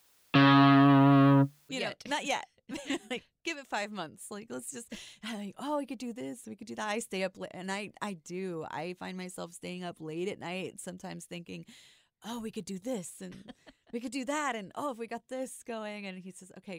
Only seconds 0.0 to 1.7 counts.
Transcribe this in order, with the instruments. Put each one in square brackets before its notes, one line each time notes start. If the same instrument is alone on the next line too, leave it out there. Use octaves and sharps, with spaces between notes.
[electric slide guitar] C#3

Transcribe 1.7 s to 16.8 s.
you know, yet. not yet. like give it five months. Like let's just like, oh, we could do this, we could do that. I stay up late, and I I do. I find myself staying up late at night, sometimes thinking, oh, we could do this and we could do that, and oh, if we got this going, and he says, okay,